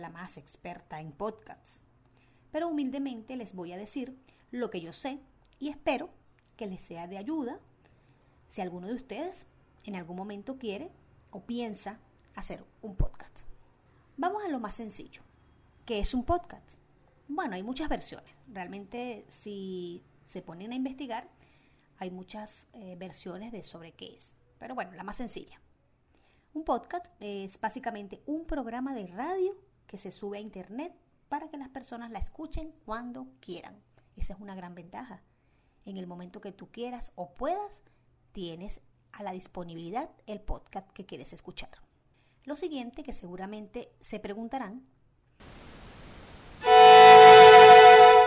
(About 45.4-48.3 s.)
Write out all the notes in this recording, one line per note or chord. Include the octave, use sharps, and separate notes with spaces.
A4 B4 F#5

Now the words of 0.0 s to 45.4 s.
la más experta en podcasts, pero humildemente les voy a decir lo que yo sé y espero que les sea de ayuda si alguno de ustedes en algún momento quiere o piensa hacer un podcast. Vamos a lo más sencillo. ¿Qué es un podcast? Bueno, hay muchas versiones. Realmente si se ponen a investigar, hay muchas eh, versiones de sobre qué es. Pero bueno, la más sencilla. Un podcast es básicamente un programa de radio que se sube a internet para que las personas la escuchen cuando quieran. Esa es una gran ventaja. En el momento que tú quieras o puedas, tienes a la disponibilidad el podcast que quieres escuchar. Lo siguiente que seguramente se preguntarán